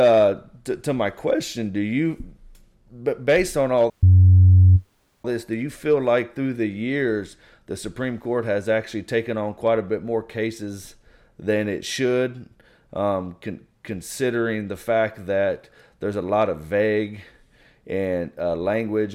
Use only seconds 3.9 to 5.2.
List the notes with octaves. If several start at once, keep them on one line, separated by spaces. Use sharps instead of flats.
F#2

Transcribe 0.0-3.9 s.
uh, to, to my question, do you, but based on all